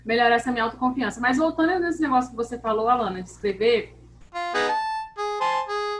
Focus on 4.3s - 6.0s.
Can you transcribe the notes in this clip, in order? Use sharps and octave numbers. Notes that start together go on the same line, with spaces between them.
F4
B3 D#4 G#4
A5
G#4
C5 G#5 A5
G#4